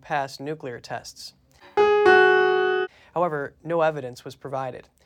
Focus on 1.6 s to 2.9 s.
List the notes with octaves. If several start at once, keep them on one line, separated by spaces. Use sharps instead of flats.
G#4
F#4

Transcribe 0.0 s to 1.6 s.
past nuclear tests.